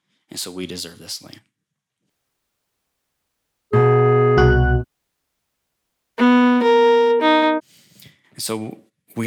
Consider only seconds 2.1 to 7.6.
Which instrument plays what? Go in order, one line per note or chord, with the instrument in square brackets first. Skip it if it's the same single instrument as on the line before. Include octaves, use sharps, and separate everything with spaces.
[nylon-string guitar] B2 [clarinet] G#4
[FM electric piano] C2 F#4 F#6
[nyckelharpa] B3
A#4
D#4